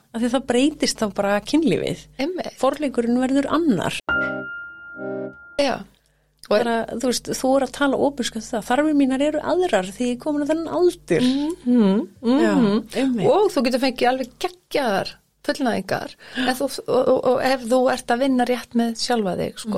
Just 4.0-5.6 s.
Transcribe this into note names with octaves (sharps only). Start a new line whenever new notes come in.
C3 G3 C4 D#4 F6
C3 G3 C4 D#4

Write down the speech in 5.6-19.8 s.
Já. Að, þú veist, þú er að tala ofinskuð það, þarfið mínar eru aðrar því ég komin að þennan aldur. Mm -hmm, mm -hmm. og þú getur fengið alveg geggjaðar fullnæðingar og, og, og ef þú ert að vinna rétt með sjálfa þig sko.